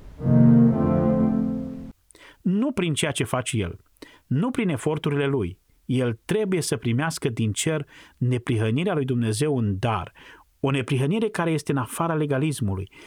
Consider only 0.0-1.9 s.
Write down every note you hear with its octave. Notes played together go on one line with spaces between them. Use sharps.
F2 C3 D#3 A#3
F2 D3 F3 A3 C4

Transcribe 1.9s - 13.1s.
Nu prin ceea ce face el, nu prin eforturile lui. El trebuie să primească din cer neprihănirea lui Dumnezeu în dar, o neprihănire care este în afara legalismului,